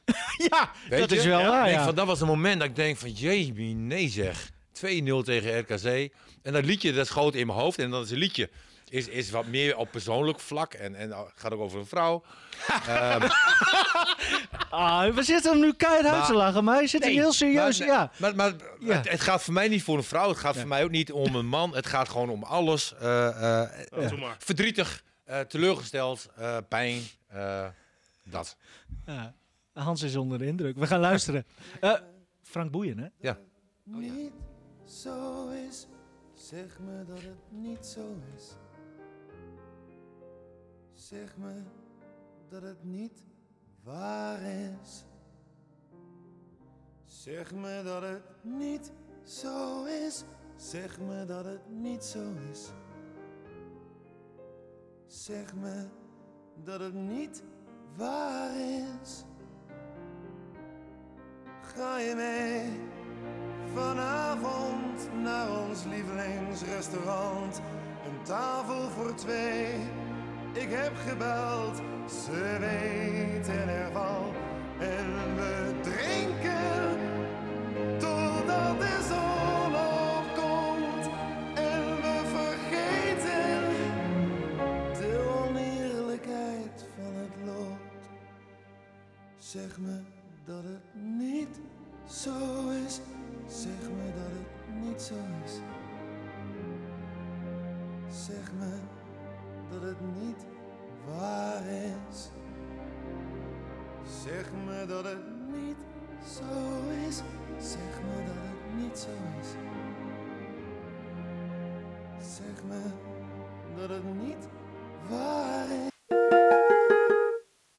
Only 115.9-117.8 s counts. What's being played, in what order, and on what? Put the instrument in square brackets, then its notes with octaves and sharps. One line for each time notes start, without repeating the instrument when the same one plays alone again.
[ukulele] F4 [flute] A#4
[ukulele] F4
G#5
G#4
G#4
G#4